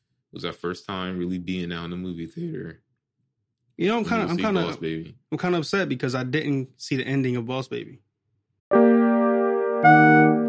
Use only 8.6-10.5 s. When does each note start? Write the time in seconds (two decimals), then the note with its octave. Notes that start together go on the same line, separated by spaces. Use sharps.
8.71 A#3 G4 D5
9.84 D#3 F#5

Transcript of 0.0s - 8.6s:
was our first time really being out in the movie theater. You know, I'm kind of, I'm kind of. I'm kind of upset because I didn't see the ending of Boss Baby.